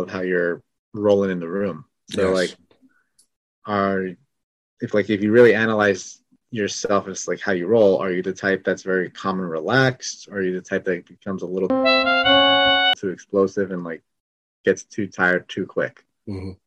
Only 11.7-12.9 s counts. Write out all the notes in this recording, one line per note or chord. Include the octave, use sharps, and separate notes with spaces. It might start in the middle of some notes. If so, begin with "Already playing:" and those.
Already playing: C4
E5
F5
C#4 F#5